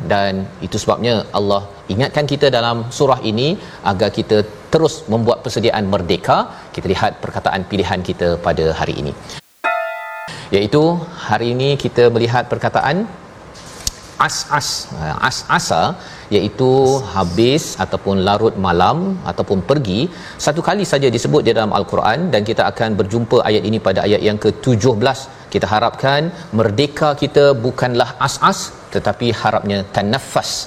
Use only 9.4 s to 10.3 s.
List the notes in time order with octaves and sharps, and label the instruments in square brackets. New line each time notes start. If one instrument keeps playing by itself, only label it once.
[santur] E5 F5 A5 D#6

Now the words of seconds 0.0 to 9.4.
dan itu sebabnya Allah ingatkan kita dalam surah ini agar kita terus membuat persediaan merdeka. Kita lihat perkataan pilihan kita pada hari ini.